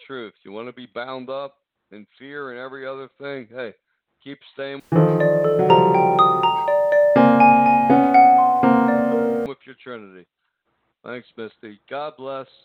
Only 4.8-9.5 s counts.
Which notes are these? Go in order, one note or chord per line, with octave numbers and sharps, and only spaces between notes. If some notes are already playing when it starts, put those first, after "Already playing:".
E3
D#3 F3 A4
D5
A4
F#3
F3 G3 A#5
G5
D#6
A#5
D5
D5
A#3 C4 G#5
G#5
G#5
B3 C#4 F#5
F#5
C6
A#3 C4 A#5
D5
A#4